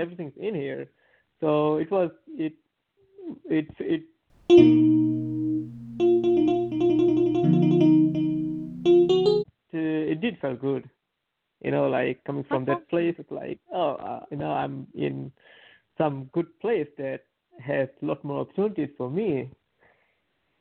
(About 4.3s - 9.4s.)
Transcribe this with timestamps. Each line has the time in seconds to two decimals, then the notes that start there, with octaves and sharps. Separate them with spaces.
4.50 F4
4.57 B2 A#3 D#4
6.00 F4
6.24 F4
6.37 D#4
6.48 F4
6.72 D#4
6.80 F4
6.90 D#4
6.99 F4
7.08 D#4
7.17 F4
7.26 D#4
7.35 F4
7.43 D3 F3 B3 D#4
7.53 F4
7.62 D#4
7.71 F4
7.81 D#4
8.15 D#4
8.86 F4
9.09 F#4
9.26 G#4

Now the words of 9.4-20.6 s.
uh, it did feel good. You know, like coming from that place, it's like oh, uh, you know, I'm in some good place that has a lot more opportunities for me.